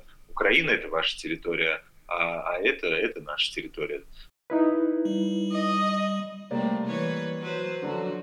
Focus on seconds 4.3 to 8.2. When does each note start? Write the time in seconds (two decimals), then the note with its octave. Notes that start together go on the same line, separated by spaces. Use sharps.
4.50 D#4 E4 B4
5.05 G3
5.51 D#5
6.51 C3 G3 A3 A#3 D4 D5
6.87 E3 B4 C#5
7.40 F#3 B4 C5
7.83 D3 F3 F#3 F#4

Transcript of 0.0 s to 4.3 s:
Украина– это ваша территория, а, а это, это наша территория,